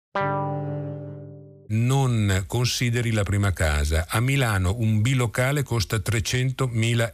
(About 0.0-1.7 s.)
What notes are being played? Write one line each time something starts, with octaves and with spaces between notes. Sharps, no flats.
G#2 D3 G3